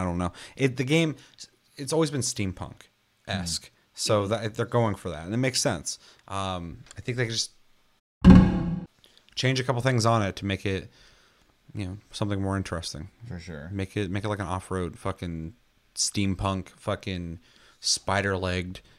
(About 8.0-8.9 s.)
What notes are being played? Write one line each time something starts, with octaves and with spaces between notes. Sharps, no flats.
F#3
C4
E3